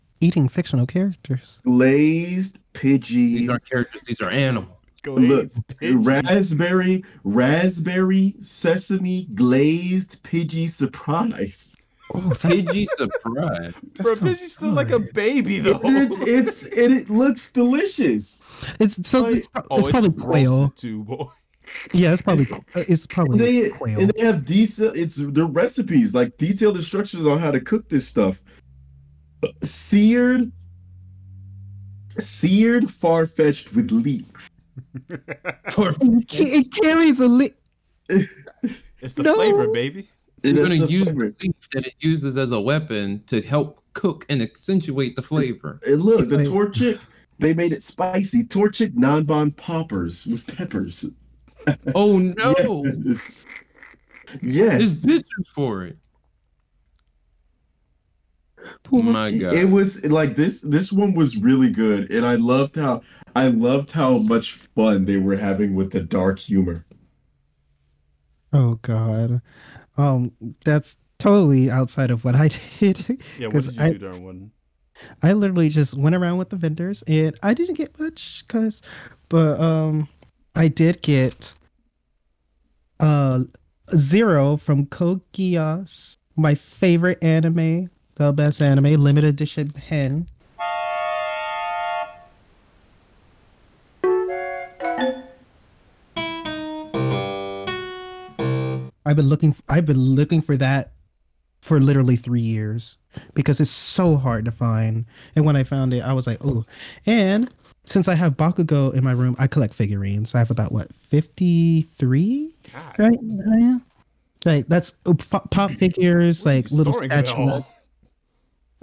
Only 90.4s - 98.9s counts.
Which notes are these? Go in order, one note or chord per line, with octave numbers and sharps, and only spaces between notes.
D#5 F5 A5 C#6
F#4 A4 A5
C#5 F5 F#5
E4 B4 C#5 F5 F#5
B3 C4 C5
E4
D#4
C2
G2
F#4
C2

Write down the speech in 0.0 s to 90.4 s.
eating fictional characters. glazed Pidgey. These aren't characters, these are animals. Look, Glazed Pidgey. raspberry, raspberry, sesame, glazed Pidgey surprise. Oh, that's, Pidgey surprise. that Bro, Pidgey's still like a baby though. And it, it's and it looks delicious. It's so like- it's, pro- oh, it's probably roasted quail. too, boy. Yeah, it's probably it's probably They quail. and they have decent. It's their recipes like detailed instructions on how to cook this stuff. Seared, seared, Farfetch'd with leeks. It it carries a leek. It's the No. flavor, baby. And You're gonna use flavor. the leaf that it uses as a weapon to help cook and accentuate the flavor. And look, It's the like- Torchic, they made it spicy. Torchic non-bond poppers with peppers. Oh no! Yes. There's pictures for it. Oh my God. It was like this. This one was really good, and I loved how I loved how much fun they were having with the dark humor. Oh God, um, that's totally outside of what I did. Yeah, what did you I- do during one? I literally just went around with the vendors, and I didn't get much, cause, but um, I did get uh zero from Geass, my favorite anime, the best anime, limited edition pen.